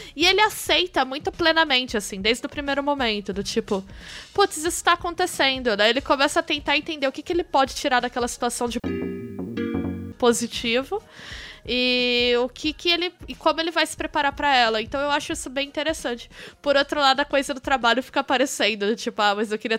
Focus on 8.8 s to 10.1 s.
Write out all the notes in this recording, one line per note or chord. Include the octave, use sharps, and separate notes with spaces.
F#2 B3 E4 G4
F#2
A#2
G2
F#2
A#2
G2 A#3 C#4 E4 A#4
F#2
F#2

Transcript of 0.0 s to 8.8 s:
E ele aceita muito plenamente, assim, desde o primeiro momento, do tipo, putz, isso tá acontecendo. Daí ele começa a tentar entender o que, que ele pode tirar daquela situação de